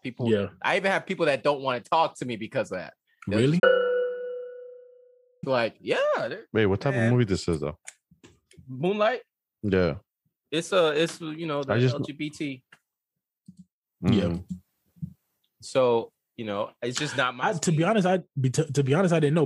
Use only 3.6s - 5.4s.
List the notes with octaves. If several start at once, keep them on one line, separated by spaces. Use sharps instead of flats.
B4 C5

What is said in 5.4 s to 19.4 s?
like, yeah, Wait, what type Man. of movie this is though? Moonlight. Yeah. It's a it's you know the I just- LGBT. Yeah. Mhm. So you know it's just not my. I, to be honest, I be to, to be honest, I didn't know.